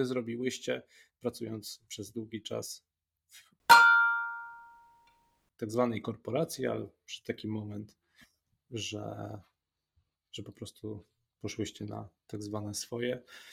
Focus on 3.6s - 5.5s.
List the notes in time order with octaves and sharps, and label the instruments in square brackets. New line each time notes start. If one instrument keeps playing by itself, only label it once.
[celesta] A#5 [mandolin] D6 F6 F#6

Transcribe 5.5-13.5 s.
tak zwanej korporacji, ale przy taki moment, że, że po prostu poszłyście na tak zwane swoje.